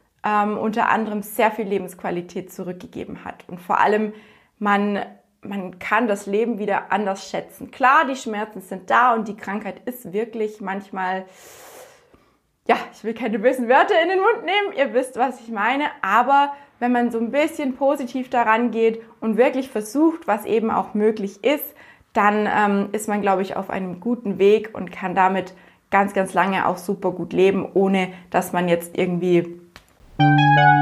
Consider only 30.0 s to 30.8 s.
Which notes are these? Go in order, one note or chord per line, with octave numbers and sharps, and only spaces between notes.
D3 G5
G#5
D3 F#5